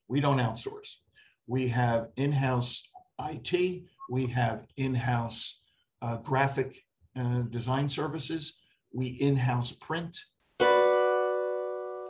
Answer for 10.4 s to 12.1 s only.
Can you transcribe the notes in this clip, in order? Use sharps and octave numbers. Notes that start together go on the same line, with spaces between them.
F#4 B4 D5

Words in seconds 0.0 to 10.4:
We don't outsource. We have in house IT, we have in house uh, graphic uh, design services, we in house print,